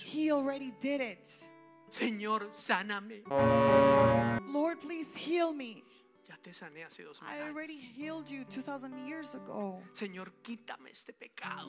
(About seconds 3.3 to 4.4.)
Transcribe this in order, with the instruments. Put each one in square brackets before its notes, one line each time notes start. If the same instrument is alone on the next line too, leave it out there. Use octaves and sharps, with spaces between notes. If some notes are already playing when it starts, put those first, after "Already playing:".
Already playing: [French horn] C#3
[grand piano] A#2
G3 C#4
A#2